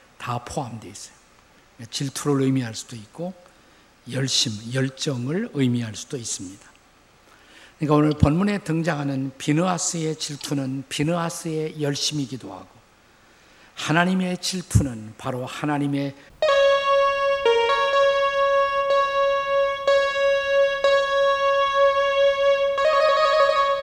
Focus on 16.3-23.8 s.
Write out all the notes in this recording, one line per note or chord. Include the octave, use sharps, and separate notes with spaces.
D#5
C#5
A#4
C#5
C#5
C#5
C#5
C#5
C#5
D#5
C#5
D#5
C#5
D#5
C#5
D#5
C#5
D#5
C#5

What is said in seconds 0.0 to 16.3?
다 포함되어 있어요. 질투를 의미할 수도 있고 열심, 열정을 의미할 수도 있습니다. 그러니까 오늘 본문에 등장하는 비느하스의 질투는 비느하스의 열심이기도 하고 하나님의 질투는 바로 하나님의